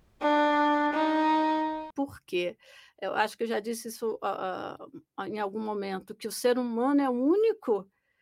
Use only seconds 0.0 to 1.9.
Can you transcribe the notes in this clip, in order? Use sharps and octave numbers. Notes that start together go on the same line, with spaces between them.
D4
D#4